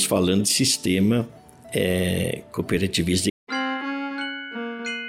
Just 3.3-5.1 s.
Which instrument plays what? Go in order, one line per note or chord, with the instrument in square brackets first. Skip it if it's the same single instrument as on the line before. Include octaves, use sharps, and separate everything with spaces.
[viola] C4 [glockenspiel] F6 G#6 C7 F#7
[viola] C#4
[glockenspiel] F#6 C#7 F#7
[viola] A#3
[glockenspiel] F#6 C7 D#7 F#7